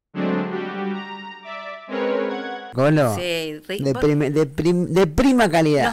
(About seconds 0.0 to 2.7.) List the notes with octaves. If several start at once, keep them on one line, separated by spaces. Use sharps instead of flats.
D3 F#3 G#3 A3 C4 D4
G3 F#4 G4
A#5
D5 E5 D6
G#3 C4 C#4 A#4 B4 C#5
F#5 G#6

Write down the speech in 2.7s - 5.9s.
colo. Sí, de, prime- de prim- de prima calidad.